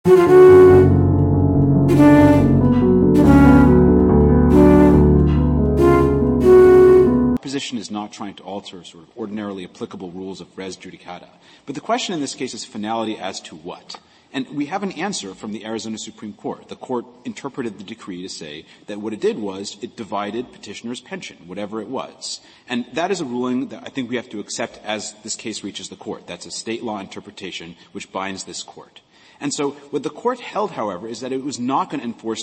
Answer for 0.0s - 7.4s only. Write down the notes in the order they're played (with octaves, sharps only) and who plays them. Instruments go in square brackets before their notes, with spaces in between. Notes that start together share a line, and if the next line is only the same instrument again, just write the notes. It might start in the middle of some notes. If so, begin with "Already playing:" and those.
[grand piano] F3 [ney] F#4
[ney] F4
[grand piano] D3 [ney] F#4
[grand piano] F#2
F#1
F3
D3
F#2
F#1
F3
[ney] F4
[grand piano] D3 [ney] D4
[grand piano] F#2
F#1
B3
F#3
D3
[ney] D4
[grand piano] D2 [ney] C#4
[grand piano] B3
F#3
D3
D2
B3
[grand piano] F#3 [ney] D4
[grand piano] D3
D2
F4
B3
G#3
[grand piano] C#3 [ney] F4
[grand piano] F4
B3
[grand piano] G#3 [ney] F#4
[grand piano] C#3
F4
B3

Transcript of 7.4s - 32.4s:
position is not trying to alter sort of ordinarily applicable rules of res judicata. But the question in this case is finality as to what? And we have an answer from the Arizona Supreme Court. The court interpreted the decree to say that what it did was it divided petitioner's pension, whatever it was. And that is a ruling that I think we have to accept as this case reaches the court. That's a state law interpretation which binds this court. And so what the court held, however, is that it was not going to enforce